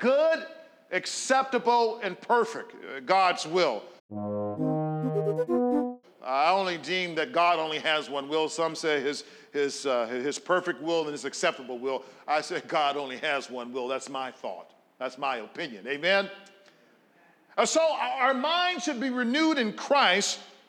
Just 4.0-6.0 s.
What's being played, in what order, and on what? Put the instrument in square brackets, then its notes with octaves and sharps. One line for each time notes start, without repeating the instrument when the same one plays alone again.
[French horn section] G#2
[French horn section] D#3 [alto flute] C4
[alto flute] C4
G#4
G#4
B4
[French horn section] B3 [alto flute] F4
[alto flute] D4